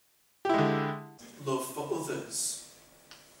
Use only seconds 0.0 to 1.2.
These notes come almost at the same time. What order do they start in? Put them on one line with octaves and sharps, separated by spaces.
G4 E4 G#3 D3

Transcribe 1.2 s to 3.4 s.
love for others?